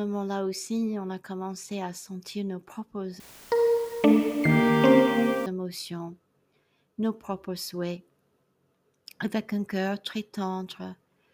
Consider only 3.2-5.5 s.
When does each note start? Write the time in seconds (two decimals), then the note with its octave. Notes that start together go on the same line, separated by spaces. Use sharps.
3.52 A#4
4.04 A3 D4
4.44 D#3 A#3 G4 C7
4.84 C4 C#4 C5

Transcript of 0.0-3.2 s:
moment-là aussi, on a commencé à sentir nos propres